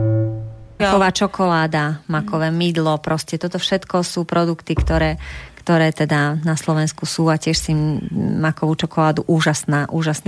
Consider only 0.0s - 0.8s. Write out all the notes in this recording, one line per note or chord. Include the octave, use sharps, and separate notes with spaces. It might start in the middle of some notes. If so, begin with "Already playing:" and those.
Already playing: A2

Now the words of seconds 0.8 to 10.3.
Maková čokoláda, makové mydlo, proste toto všetko sú produkty, ktoré, ktoré teda na Slovensku sú a tiež si makovú čokoládu úžasná, úžasná.